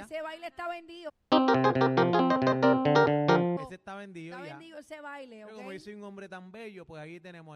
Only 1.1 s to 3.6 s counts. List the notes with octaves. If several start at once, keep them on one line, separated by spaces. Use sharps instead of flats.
C4 D#4 G4
G4 A#4
C3
G#4 C5
C3
G4 A#4
F3 G4 A#4
F4 G#4
C4
C5 D#5
C3 C5 D#5
C4 A#4 D5
D3
G4 A#4
D3
F3 G4 A#4